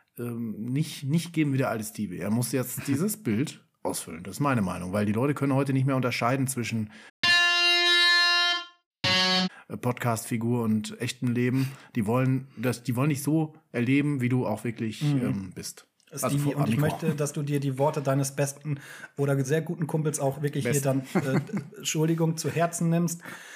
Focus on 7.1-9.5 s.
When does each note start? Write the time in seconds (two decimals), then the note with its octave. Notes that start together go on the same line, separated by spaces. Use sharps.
7.24 F4
9.05 F#3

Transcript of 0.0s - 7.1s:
ähm, nicht, nicht geben wie der alte Stevie. Er muss jetzt dieses Bild ausfüllen. Das ist meine Meinung, weil die Leute können heute nicht mehr unterscheiden zwischen